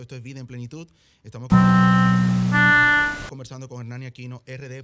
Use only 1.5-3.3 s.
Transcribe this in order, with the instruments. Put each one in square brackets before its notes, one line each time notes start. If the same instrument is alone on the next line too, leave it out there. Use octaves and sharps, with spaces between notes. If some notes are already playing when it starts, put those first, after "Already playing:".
[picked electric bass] B2 F#3 [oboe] C4
[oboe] D4